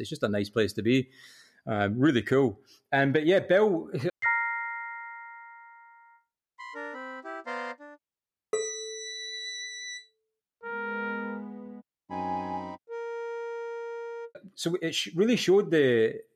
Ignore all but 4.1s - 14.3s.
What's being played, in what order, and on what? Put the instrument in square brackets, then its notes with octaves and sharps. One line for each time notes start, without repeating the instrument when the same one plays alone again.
[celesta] A#5 F6 A#6 C7
[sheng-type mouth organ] B5 C6
D4 A#4
C4 B5
E4 G4
B3 C5 D5 F5 A#5 C6
D4
[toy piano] A4 [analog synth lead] B6
[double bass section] G#3 B3 [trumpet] A#4
[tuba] F#2 [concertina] C4 D#4 B5 [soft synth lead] G#5
[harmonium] A#4